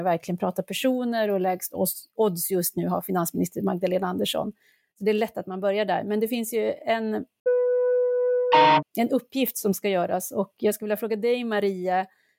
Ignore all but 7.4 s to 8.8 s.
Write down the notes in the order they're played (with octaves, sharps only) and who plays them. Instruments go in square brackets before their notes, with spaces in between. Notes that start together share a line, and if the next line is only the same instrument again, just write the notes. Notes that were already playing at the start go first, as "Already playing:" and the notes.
[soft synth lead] B4
[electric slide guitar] D3 D#5 A#5